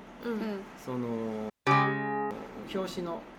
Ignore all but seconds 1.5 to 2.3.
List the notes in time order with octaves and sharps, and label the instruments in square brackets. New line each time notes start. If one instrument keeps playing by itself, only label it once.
[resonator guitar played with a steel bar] C#3 G#3 G4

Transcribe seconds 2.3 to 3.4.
表紙の